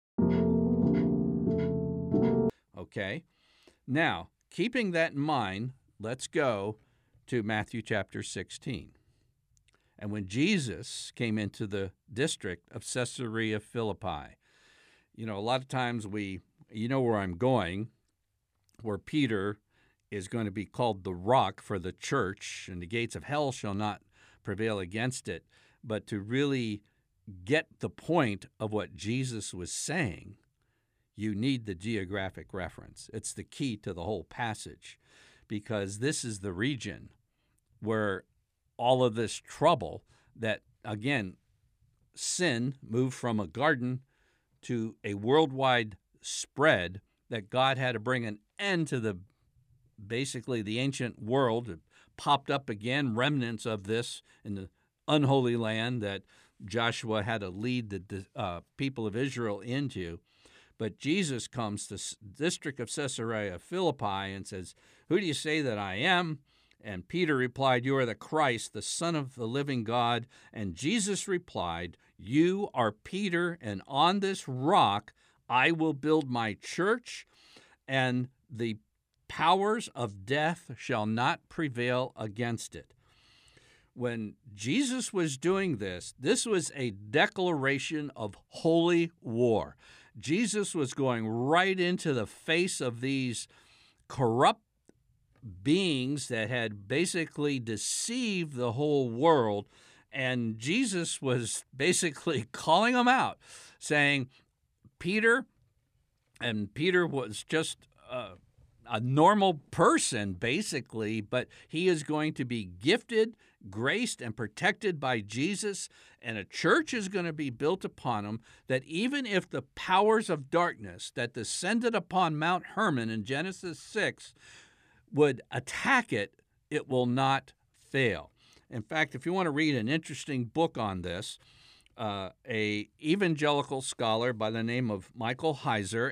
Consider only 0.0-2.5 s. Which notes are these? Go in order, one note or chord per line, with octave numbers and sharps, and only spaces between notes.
F2 C3 F3 A#3
A3
A#3
B3
D2 C3 F3 A#3
F2 C#3 F3 A3
C2 C3 D#3 F#3 A3
A#3
A3